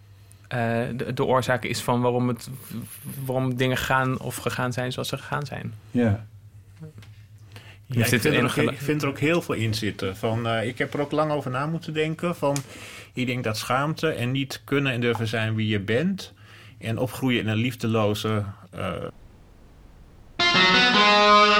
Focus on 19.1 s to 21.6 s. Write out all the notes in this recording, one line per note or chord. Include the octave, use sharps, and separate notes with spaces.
F4
F#3
B3
G#3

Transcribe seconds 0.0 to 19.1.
eh, de, de oorzaak is van waarom, het, waarom dingen gaan of gegaan zijn zoals ze gegaan zijn. Ja. Vind er ook, ik vind er ook heel veel in zitten. Van, eh, ik heb er ook lang over na moeten denken. Van, ik denk dat schaamte en niet kunnen en durven zijn wie je bent... en opgroeien in een liefdeloze eh,